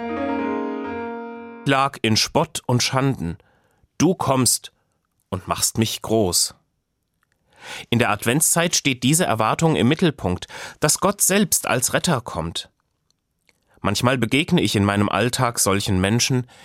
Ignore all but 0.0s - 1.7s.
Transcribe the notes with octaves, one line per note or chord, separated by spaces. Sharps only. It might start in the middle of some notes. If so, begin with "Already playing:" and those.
Already playing: A#3
D#4
A#3 C#4
A#3
G#3
A#3